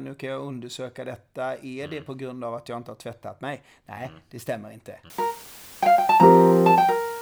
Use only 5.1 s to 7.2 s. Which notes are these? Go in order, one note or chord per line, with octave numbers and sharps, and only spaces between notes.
A#4
G5
F5
G5
A5
F3 C4 G4 A#4 A#5
A5
G5
A#4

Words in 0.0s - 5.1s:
Nu kan jag undersöka detta. Är det på grund av att jag inte har tvättat mig? Nej, det stämmer inte.